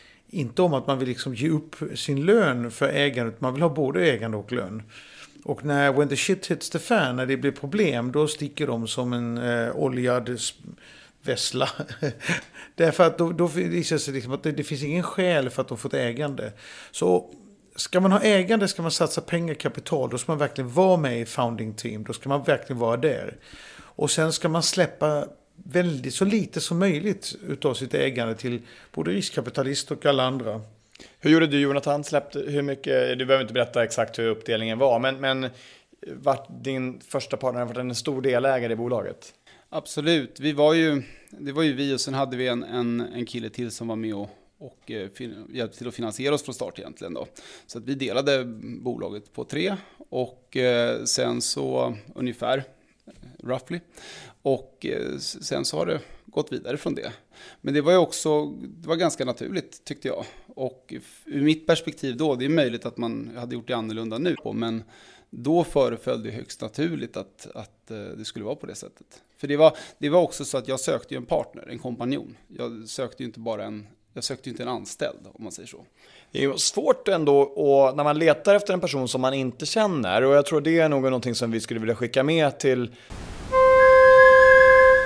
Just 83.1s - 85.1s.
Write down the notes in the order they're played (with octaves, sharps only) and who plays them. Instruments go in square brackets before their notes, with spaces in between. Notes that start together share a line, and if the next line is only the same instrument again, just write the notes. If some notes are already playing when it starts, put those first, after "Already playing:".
[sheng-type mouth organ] C5
[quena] G#6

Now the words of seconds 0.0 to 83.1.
inte om att man vill liksom ge upp sin lön för ägandet. Man vill ha både ägande och lön. Och när when the shit hits the fan, när det blir problem, då sticker de som en eh, oljad vessla. Därför att då, då visar det sig liksom att det, det finns ingen skäl för att de fått ägande. Så ska man ha ägande ska man satsa pengar, kapital. Då ska man verkligen vara med i founding team. Då ska man verkligen vara där. Och sen ska man släppa väldigt så lite som möjligt utav sitt ägande till både riskkapitalist och alla andra. Hur gjorde du Jonathan? Släppte, hur mycket, du behöver inte berätta exakt hur uppdelningen var, men, men vart din första partner var en stor delägare i bolaget? Absolut, vi var ju, det var ju vi och sen hade vi en, en, en kille till som var med och och eh, hjälpte till att finansiera oss från start egentligen. Då. Så att vi delade bolaget på tre och eh, sen så ungefär, roughly. Och eh, sen så har det gått vidare från det. Men det var ju också, det var ganska naturligt tyckte jag. Och ur mitt perspektiv då, det är möjligt att man hade gjort det annorlunda nu. Men då föreföll det högst naturligt att, att eh, det skulle vara på det sättet. För det var, det var också så att jag sökte ju en partner, en kompanjon. Jag sökte ju inte bara en, jag sökte ju inte en anställd om man säger så. Det är svårt ändå och när man letar efter en person som man inte känner och jag tror det är nog någonting som vi skulle vilja skicka med till,